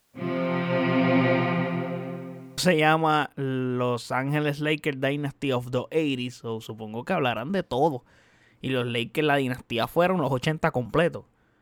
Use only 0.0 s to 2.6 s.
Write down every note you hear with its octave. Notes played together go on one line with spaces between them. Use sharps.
C3 F3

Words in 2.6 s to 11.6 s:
se llama Los Ángeles Lakers Dynasty of the 80s, supongo que hablarán de todo. Y los Lakers, la dinastía fueron los 80 completos.